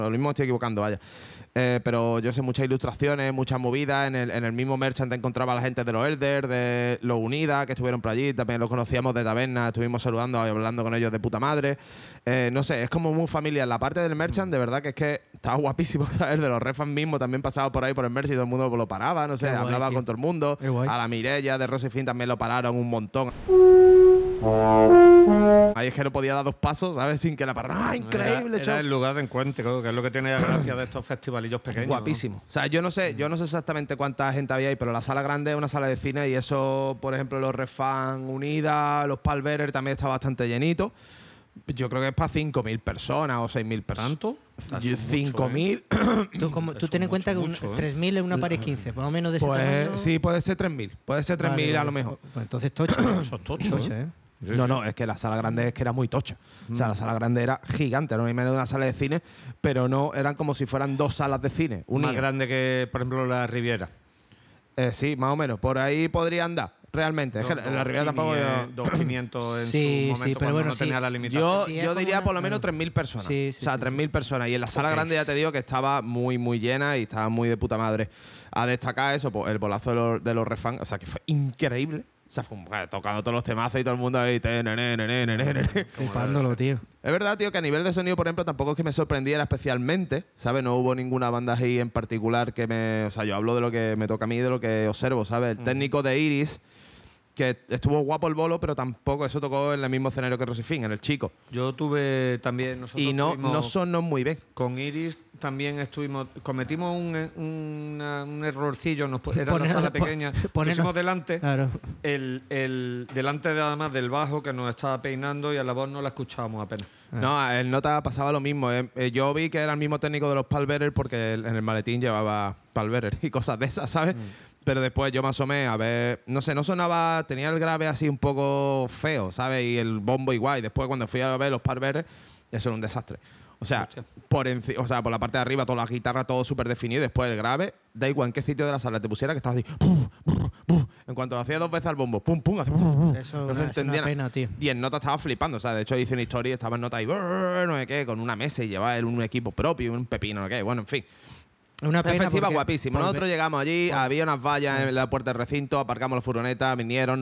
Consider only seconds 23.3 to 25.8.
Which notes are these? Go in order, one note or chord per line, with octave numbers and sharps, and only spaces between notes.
F#4
A2
F4
G#3